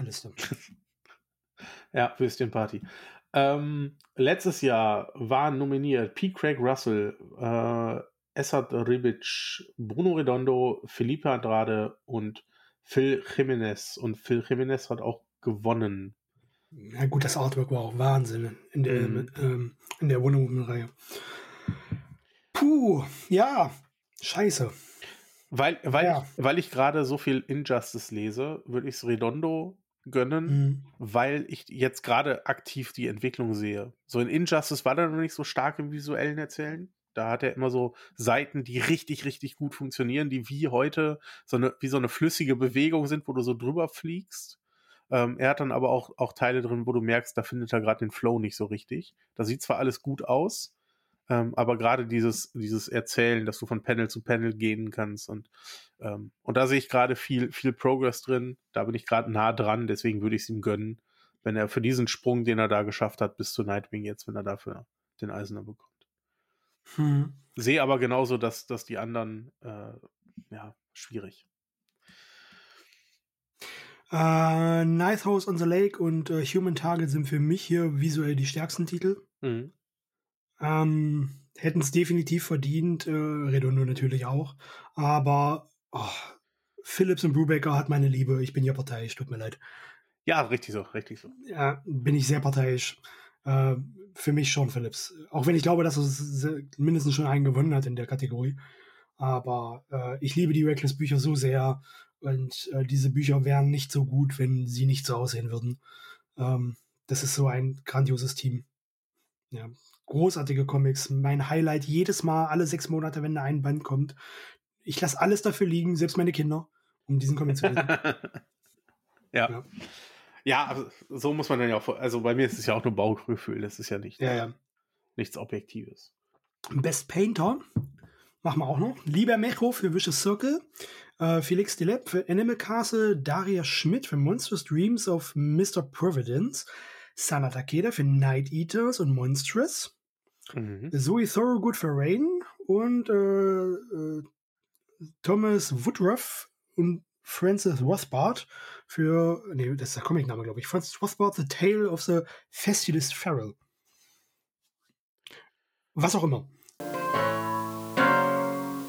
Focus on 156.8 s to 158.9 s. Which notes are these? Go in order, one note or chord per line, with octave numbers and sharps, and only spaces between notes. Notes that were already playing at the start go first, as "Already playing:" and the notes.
Already playing: D3 F3 A#3 C#4
C5
A2 E3 A3 C#5
C#3 F#3 A#3 C#4 C5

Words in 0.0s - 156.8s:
Liste. ja, Würstchen Party. Ähm, letztes Jahr waren nominiert P. Craig Russell, äh, Essad Ribic, Bruno Redondo, Felipe Andrade und Phil Jimenez. Und Phil Jimenez hat auch gewonnen. Ja gut, das Artwork war auch Wahnsinn in der, mhm. ähm, in der Wonder Woman-Reihe. Puh, ja, scheiße. Weil, weil, ja. ich, weil ich gerade so viel Injustice lese, würde ich es Redondo gönnen, mhm. weil ich jetzt gerade aktiv die Entwicklung sehe. So in Injustice war er noch nicht so stark im visuellen Erzählen. Da hat er immer so Seiten, die richtig, richtig gut funktionieren, die wie heute so eine, wie so eine flüssige Bewegung sind, wo du so drüber fliegst. Ähm, er hat dann aber auch, auch Teile drin, wo du merkst, da findet er gerade den Flow nicht so richtig. Da sieht zwar alles gut aus, ähm, aber gerade dieses, dieses Erzählen, dass du von Panel zu Panel gehen kannst und, ähm, und da sehe ich gerade viel, viel Progress drin. Da bin ich gerade nah dran, deswegen würde ich es ihm gönnen, wenn er für diesen Sprung, den er da geschafft hat, bis zu Nightwing jetzt, wenn er dafür den Eisener bekommt. Hm. Sehe aber genauso, dass, dass die anderen, äh, ja, schwierig. Uh, nice House on the Lake und uh, Human Target sind für mich hier visuell die stärksten Titel. Mhm. Ähm, Hätten es definitiv verdient, äh, Redondo natürlich auch. Aber oh, Phillips und Brubaker hat meine Liebe. Ich bin ja parteiisch, tut mir leid. Ja, richtig so, richtig so. Ja, bin ich sehr parteiisch. Äh, für mich schon Phillips. Auch wenn ich glaube, dass er mindestens schon einen gewonnen hat in der Kategorie. Aber äh, ich liebe die Reckless-Bücher so sehr. Und äh, diese Bücher wären nicht so gut, wenn sie nicht so aussehen würden. Ähm, das ist so ein grandioses Team. Ja, großartige Comics. Mein Highlight jedes Mal, alle sechs Monate, wenn da ein Band kommt. Ich lasse alles dafür liegen, selbst meine Kinder, um diesen Comic zu lesen. ja. ja. Ja, also so muss man dann ja auch, also bei mir ist es ja auch nur Bauchgefühl, das ist ja nicht ja, ja. nichts Objektives. Best Painter machen wir auch noch. Lieber Mecho für Vicious Circle, äh, Felix Delep für Animal Castle, Daria Schmidt für Monstrous Dreams of Mr. Providence, Sana Takeda für Night Eaters und Monstrous. Mhm. Zoe Thorogood für Rain und äh, äh, Thomas Woodruff und Francis Rothbard für, nee, das ist der Comic-Name, glaube ich. Francis Rothbard, The Tale of the Festulist Feral. Was auch immer.